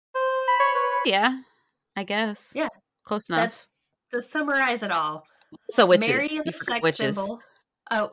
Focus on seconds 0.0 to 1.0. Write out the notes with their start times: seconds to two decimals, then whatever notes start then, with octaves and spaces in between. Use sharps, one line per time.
0.15 C5
0.48 B5
0.60 C#5
0.74 B4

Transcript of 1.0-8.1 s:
yeah, I guess. Yeah, close enough. That's to summarize it all. so witches. Mary is a sex witches. symbol. Oh,